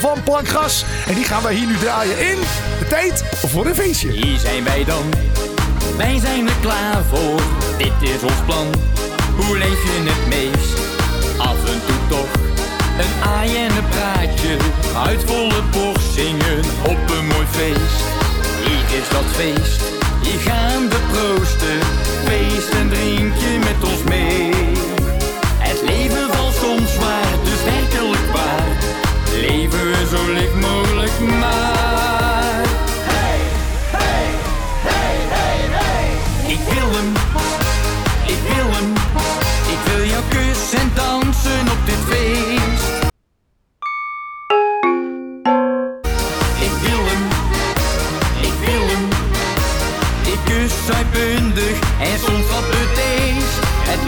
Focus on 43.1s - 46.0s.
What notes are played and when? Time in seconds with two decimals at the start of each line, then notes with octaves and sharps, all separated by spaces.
43.82 D6 C#7
44.50 G#4 G#5
44.83 C4 F4 D7
45.45 B3 C5 C#5 A5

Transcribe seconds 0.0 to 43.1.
van Plankgas. En die gaan wij hier nu draaien in de tijd voor een feestje. Hier zijn wij dan, wij zijn er klaar voor. Dit is ons plan, hoe leef je het meest? Af en toe toch, een aai en een praatje. Uit volle borst zingen op een mooi feest. Hier is dat feest, hier gaan we proosten. Feest en drink je met ons mee. Het leven valt soms zwaar, dus werkelijk waar. Leven we zo licht mogelijk maar. Ik wil hem,